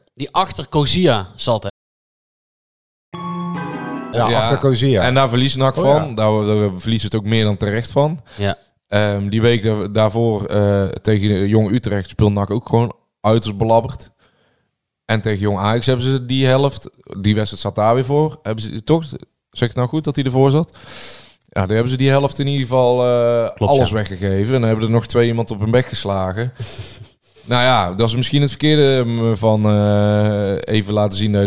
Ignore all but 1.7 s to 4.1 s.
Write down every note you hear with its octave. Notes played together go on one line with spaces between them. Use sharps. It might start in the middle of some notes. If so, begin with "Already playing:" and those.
F3 C#6
D3 G#4 B4 G6
F#3 B3 C#4 D#4 G4
E5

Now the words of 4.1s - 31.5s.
Ja, achter Kozia. En daar verliest NAC Oh, van. ja. Daar, daar verliezen het ook meer dan terecht van. Ja. Ehm, die week daar- daarvoor eh, tegen Jong Utrecht speelde NAC ook gewoon uiterst belabberd. En tegen Jong Ajax hebben ze die helft, die wedstrijd zat daar weer voor. Hebben ze toch, zeg ik het nou goed dat hij ervoor zat? Ja, daar hebben ze die helft in ieder geval eh, Klopt, alles ja. weggegeven. En dan hebben er nog twee iemand op hun bek geslagen. nou ja, dat is misschien het verkeerde mm, van eh, even laten zien dat je